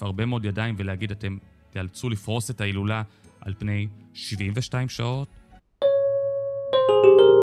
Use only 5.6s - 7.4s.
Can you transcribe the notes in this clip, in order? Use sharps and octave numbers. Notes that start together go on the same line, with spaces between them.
C#5
C5
G#4
G4
A#4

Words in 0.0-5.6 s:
הרבה מאוד ידיים ולהגיד, אתם תיאלצו לפרוס את ההילולה על פני 72 שעות